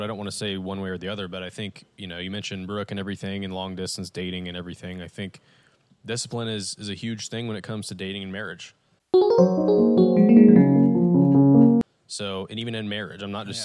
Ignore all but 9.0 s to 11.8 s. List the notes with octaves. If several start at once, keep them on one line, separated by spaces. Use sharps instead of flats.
F#4
G#4
A#4
F#3 C5
D#4
G#4
A#3
F#3 F#4
F#3 G#3
A#3
G#3 D#4
F3
C#3 F#3
A#3
F3
C#3
C#3
A#3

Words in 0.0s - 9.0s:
I don't want to say one way or the other, but I think you know you mentioned Brooke and everything, and long distance dating and everything. I think discipline is is a huge thing when it comes to dating and marriage.